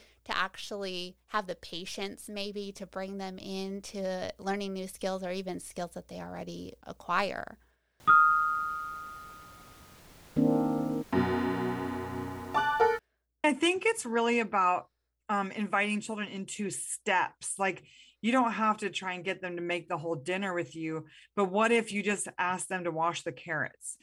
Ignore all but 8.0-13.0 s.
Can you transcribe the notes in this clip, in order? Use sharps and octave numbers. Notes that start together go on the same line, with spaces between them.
D#6 F6
D#3 A#3 C4 D4
F#2 B2
A5 D6 F#6
A4 A#4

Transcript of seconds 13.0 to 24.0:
I think it's really about um, inviting children into steps. Like you don't have to try and get them to make the whole dinner with you, but what if you just ask them to wash the carrots?